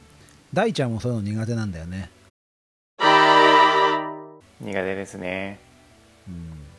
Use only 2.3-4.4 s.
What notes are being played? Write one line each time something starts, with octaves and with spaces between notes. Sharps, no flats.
D#3 G4 D5 E5 A#5 B5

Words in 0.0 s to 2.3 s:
大ちゃんもそういうの苦手なんだよね。